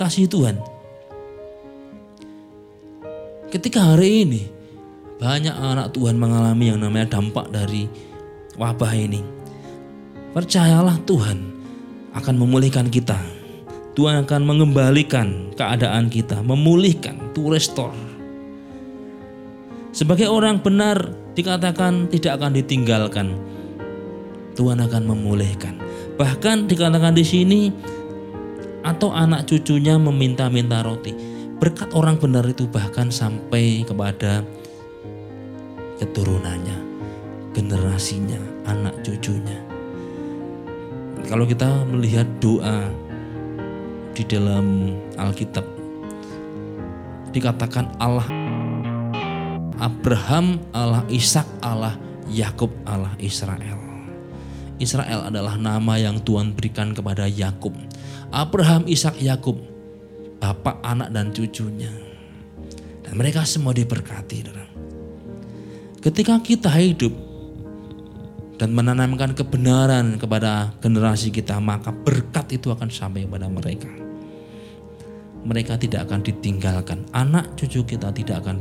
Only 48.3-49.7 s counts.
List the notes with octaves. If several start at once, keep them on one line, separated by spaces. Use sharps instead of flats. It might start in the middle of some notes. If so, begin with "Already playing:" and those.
Already playing: D#3 G#4
A#2
A#2
G#4
E2 G4